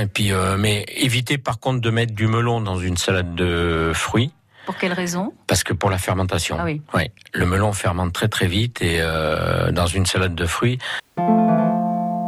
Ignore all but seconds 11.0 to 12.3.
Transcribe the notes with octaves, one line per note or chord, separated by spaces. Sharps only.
F3
A3
F4
E3
F3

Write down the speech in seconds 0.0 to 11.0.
Et puis euh, mais évitez par contre de mettre du melon dans une salade de fruits. Pour quelle raison? Parce que pour la fermentation, Ah oui. ouais, le melon fermente très très vite et euh, dans une salade de fruits,